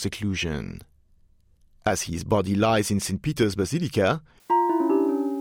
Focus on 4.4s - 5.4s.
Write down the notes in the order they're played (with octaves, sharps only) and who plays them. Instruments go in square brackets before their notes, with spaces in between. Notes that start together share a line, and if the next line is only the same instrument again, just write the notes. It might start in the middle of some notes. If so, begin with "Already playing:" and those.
[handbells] F4 [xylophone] A#5
[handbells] E4
C#4
[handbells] D4 [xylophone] G4
[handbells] C#4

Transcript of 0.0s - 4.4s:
seclusion. As his body lies in St. Peter's Basilica,